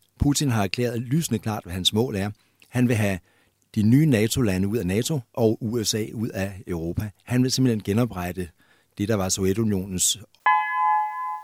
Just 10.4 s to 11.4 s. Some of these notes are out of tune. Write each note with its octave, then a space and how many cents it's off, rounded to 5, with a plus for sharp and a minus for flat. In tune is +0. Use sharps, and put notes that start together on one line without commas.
G#5 +40 B5 +45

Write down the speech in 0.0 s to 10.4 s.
Putin har erklæret lysende klart, hvad hans mål er. Han vil have de nye NATO-lande ud af NATO og USA ud af Europa. Han vil simpelthen genoprette det, der var Sovjetunionens